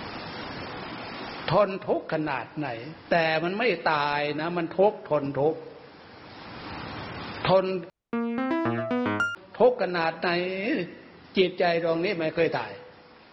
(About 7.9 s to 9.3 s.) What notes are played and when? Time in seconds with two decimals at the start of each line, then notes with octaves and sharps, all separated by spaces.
8.13 A#3
8.38 C4
8.51 E4
8.65 A#2
8.78 E5
8.91 B3
9.06 G#2
9.20 F6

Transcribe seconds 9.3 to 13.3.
ทุกข์ขนาดไหนจิตใจตรงนี้ไม่เคยตาย